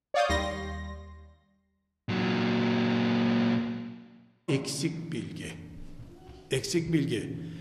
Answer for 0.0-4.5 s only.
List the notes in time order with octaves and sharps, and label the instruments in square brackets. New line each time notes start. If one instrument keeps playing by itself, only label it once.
[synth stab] C#5 D5 F5 D#6 G6
D#2 G3 C6 A#6
[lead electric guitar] A#2 F#3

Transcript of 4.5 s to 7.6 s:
eksik bilgi. Eksik bilgi.